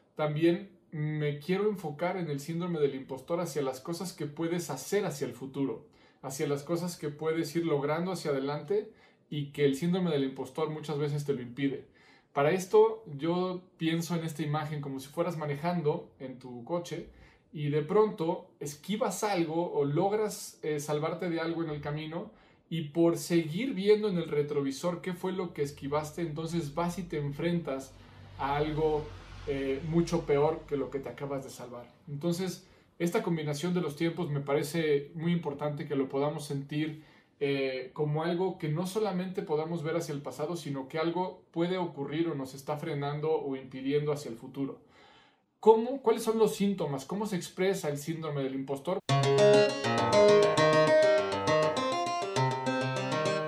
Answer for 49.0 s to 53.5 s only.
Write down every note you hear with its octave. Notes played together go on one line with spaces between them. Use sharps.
C#3
C#3
G#3
C#4
C#4
A#2
G2
G#3
D#3
G2
D#3
D#4
D#4
G3
G2
G2
D#3
G2
C4
F4
F4
G3
C3
C3
C4
C3
G3
D#3
G3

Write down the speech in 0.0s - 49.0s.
también me quiero enfocar en el síndrome del impostor hacia las cosas que puedes hacer hacia el futuro, hacia las cosas que puedes ir logrando hacia adelante y que el síndrome del impostor muchas veces te lo impide. Para esto yo pienso en esta imagen como si fueras manejando en tu coche y de pronto esquivas algo o logras eh, salvarte de algo en el camino y por seguir viendo en el retrovisor qué fue lo que esquivaste, entonces vas y te enfrentas a algo eh, mucho peor que lo que te acabas de salvar. Entonces, esta combinación de los tiempos me parece muy importante que lo podamos sentir eh, como algo que no solamente podamos ver hacia el pasado, sino que algo puede ocurrir o nos está frenando o impidiendo hacia el futuro. ¿Cómo, ¿Cuáles son los síntomas? ¿Cómo se expresa el síndrome del impostor?